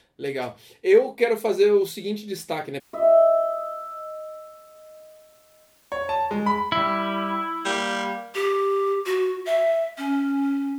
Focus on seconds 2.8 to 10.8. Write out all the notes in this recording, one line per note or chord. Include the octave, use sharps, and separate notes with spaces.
D#5 E5
C#5
A5
G#3
B5
G3 E4
G3 A#3
G4
F#4
E5
C#4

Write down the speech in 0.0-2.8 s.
Legal. Eu quero fazer o seguinte destaque, né?